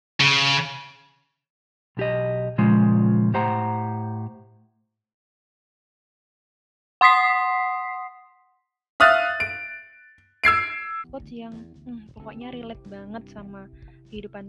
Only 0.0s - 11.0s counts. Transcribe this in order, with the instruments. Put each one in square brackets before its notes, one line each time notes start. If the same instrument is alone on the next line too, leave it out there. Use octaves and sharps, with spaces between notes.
[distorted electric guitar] C#3
[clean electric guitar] B1 G4 D#5
A#2 C#3 F3 G#3
A2 G4 C5 F#5 A#5
[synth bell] F#5 C6 D#6 B6 C7
[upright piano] E5 F5 D#6 F6 F#6 A6
D7
E6 G#6 C7 D7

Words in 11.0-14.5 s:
quotes yang hmm, pokoknya relate banget sama kehidupan